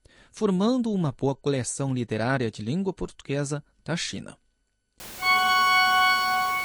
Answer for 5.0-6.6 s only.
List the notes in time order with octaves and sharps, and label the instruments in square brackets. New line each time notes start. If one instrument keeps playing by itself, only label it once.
[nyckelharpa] F#5 C#6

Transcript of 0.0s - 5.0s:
formando uma boa coleção literária de língua portuguesa da China.